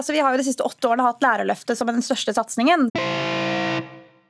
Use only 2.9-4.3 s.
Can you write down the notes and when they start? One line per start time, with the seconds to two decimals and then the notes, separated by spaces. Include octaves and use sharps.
2.96 E4 C5